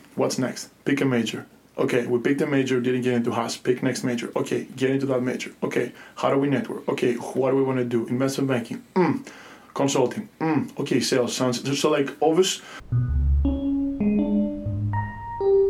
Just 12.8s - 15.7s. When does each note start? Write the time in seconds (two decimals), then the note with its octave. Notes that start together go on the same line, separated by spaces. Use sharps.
12.92 B2
13.08 C#2
13.45 C#4
14.00 G#3
14.19 D4
14.66 G#2
14.93 A#5
15.41 G4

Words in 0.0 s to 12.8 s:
What's next? Pick a major. Okay, we picked a major, didn't get into Haas. Pick next major. Okay, get into that major. Okay, how do we network? Okay, what do we want to do? Investment banking. Mm. Consulting. Mm. Okay, sales sounds so like always,